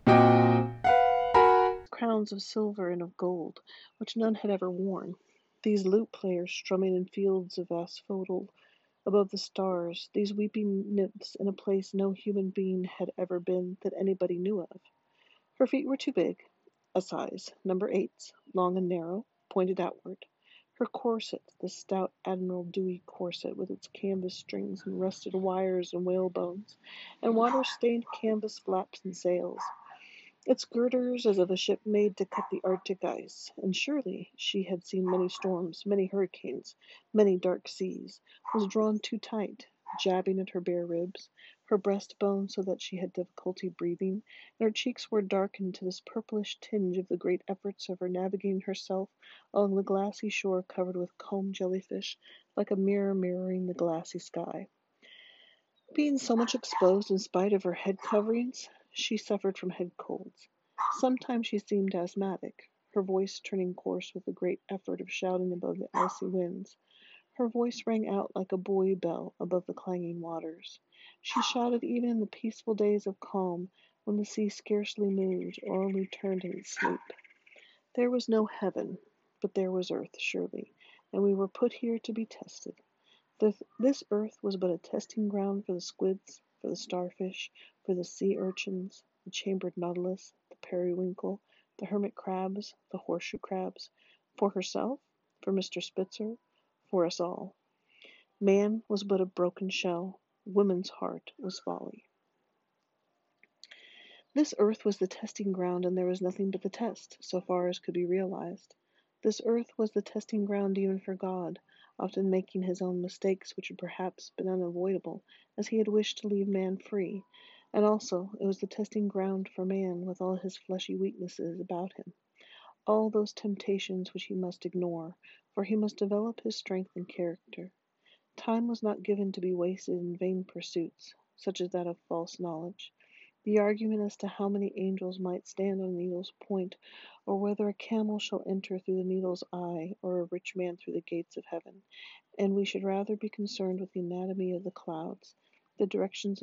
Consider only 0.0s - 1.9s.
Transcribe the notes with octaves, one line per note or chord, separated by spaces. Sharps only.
A#2 C4 F#4 D#5 G5 D6
B4 F5 F#5
F#4 A#4 F#5 G#5 A#5 B5